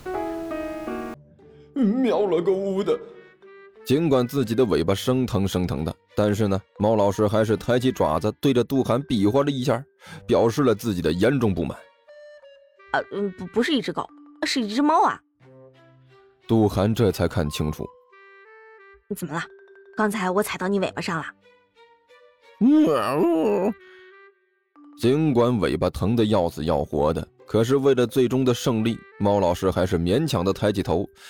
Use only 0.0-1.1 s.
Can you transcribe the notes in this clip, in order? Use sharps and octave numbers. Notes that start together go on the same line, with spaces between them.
F#4
E4 G#4
D#4
A#3 F#4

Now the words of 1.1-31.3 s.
喵了个呜的！尽管自己的尾巴生疼生疼的，但是呢，猫老师还是抬起爪子对着杜涵比划了一下，表示了自己的严重不满。啊，嗯，不，不是一只狗，是一只猫啊！杜涵这才看清楚，你怎么了？刚才我踩到你尾巴上了。尽管尾巴疼得要死要活的，可是为了最终的胜利，猫老师还是勉强的抬起头，